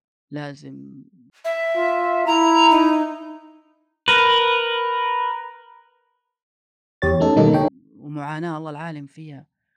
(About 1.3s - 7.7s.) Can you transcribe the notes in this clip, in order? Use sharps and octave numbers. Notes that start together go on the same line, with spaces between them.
E5
F4
E4 A#5
D#4
A#4 B4
E2 G4 C#5 A6
A3 C#4 D#4 A4
B2 D#3 G3 A#3 D#4 A4
D3 D#4 C#5 G5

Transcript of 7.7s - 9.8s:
ومعاناة الله العالم فيها